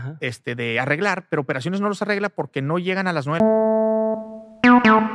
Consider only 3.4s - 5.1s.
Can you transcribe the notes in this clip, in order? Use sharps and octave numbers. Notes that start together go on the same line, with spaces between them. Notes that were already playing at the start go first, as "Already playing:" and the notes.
Already playing: A3
B3
A3